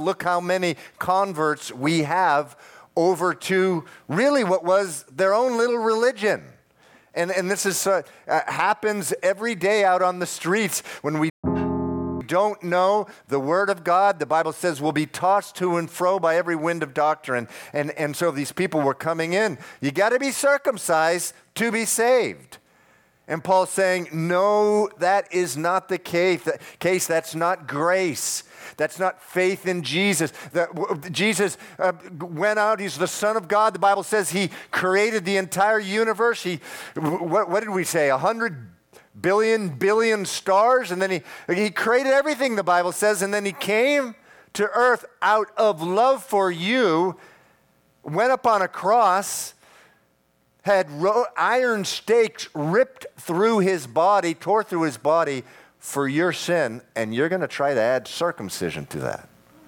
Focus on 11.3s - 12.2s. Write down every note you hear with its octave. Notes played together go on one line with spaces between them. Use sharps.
F2 C3 F3 G#3